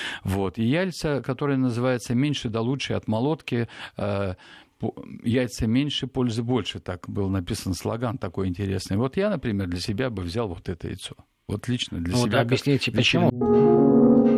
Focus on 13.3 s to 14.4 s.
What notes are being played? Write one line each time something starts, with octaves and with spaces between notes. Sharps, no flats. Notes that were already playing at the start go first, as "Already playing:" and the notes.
Already playing: B2
A#3 G#4
F#4
D3
F4
A#3 C#4
B3
A#3
C4
G#3 C4